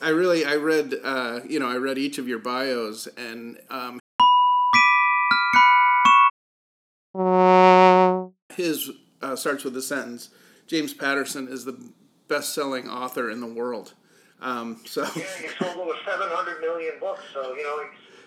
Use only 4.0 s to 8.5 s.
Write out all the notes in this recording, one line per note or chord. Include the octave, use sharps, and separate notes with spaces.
B5
D6 B6 D7 D#7
F6
B5 F#6 C#7
C#6 E7
F#3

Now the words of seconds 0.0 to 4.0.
I really, I read, uh, you know, I read each of your bios, and um,